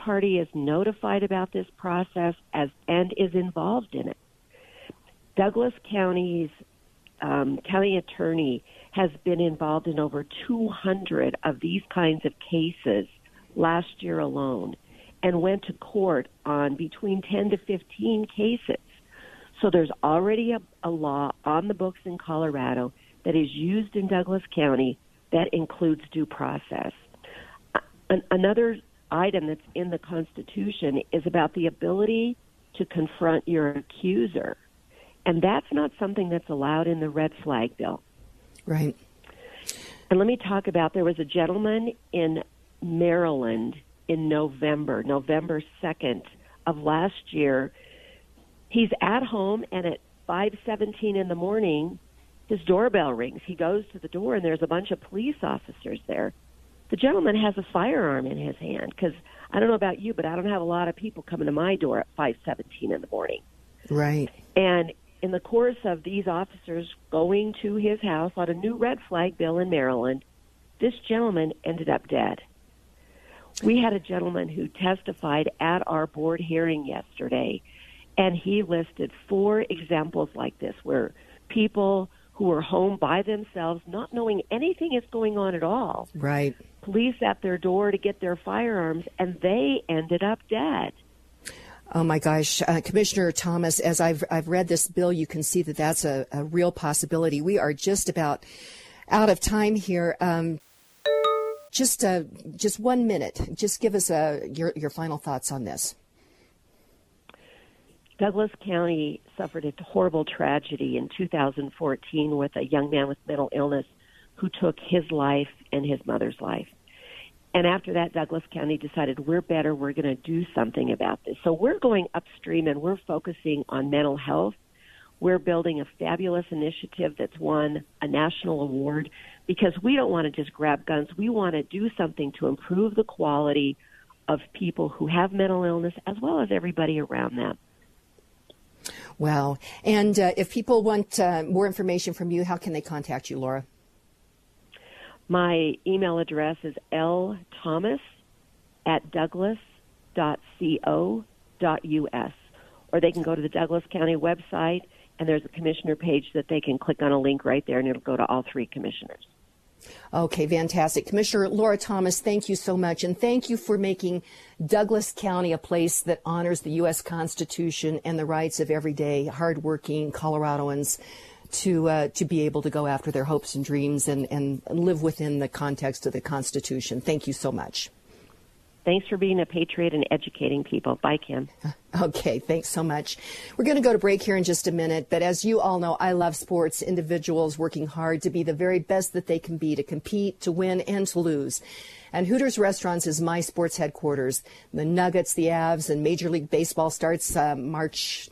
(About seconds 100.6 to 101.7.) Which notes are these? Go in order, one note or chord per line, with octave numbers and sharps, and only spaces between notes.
A4 D5
D#6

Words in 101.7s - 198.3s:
just uh, just one minute. Just give us uh, your your final thoughts on this. Douglas County suffered a horrible tragedy in 2014 with a young man with mental illness who took his life and his mother's life. And after that, Douglas County decided we're better, we're going to do something about this. So we're going upstream and we're focusing on mental health. We're building a fabulous initiative that's won a national award because we don't want to just grab guns. We want to do something to improve the quality of people who have mental illness as well as everybody around them. Wow. And uh, if people want uh, more information from you, how can they contact you, Lora? My email address is lthomas at douglas.co.us. Or they can go to the Douglas County website, and there's a commissioner page that they can click on a link right there, and it'll go to all three commissioners. Okay, fantastic. Commissioner Lora Thomas, thank you so much. And thank you for making Douglas County a place that honors the U.S. Constitution and the rights of everyday, hardworking Coloradoans to, uh, to be able to go after their hopes and dreams and, and live within the context of the Constitution. Thank you so much. Thanks for being a patriot and educating people. Bye, Kim. Okay, thanks so much. We're going to go to break here in just a minute, but as you all know, I love sports, individuals working hard to be the very best that they can be, to compete, to win, and to lose. And Hooters Restaurants is my sports headquarters. The Nuggets, the Avs, and Major League Baseball starts uh, March